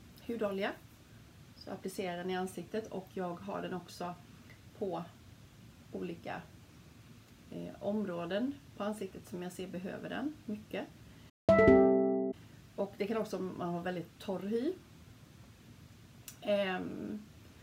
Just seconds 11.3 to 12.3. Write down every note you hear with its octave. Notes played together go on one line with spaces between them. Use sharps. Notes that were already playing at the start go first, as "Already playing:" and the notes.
G3 E5
A4
C4 G4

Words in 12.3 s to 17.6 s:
Och det kan också, om man har väldigt torr hy. Um,